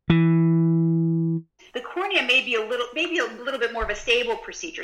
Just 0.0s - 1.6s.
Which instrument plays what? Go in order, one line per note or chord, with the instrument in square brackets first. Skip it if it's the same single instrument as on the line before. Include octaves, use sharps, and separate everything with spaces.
[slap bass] E3